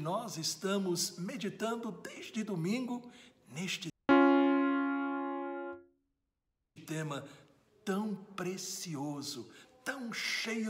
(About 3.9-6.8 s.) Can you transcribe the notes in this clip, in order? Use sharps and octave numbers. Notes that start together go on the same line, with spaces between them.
C#4 F4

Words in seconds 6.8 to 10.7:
tema tão precioso, tão cheio